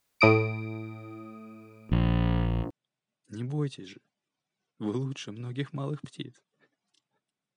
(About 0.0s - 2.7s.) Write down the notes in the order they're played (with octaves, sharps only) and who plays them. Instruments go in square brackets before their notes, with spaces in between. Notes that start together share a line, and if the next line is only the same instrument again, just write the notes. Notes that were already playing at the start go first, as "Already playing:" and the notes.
[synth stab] A2 D#6 D7
[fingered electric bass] A#1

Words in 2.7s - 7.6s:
Не бойтесь же, вы лучше многих малых птиц.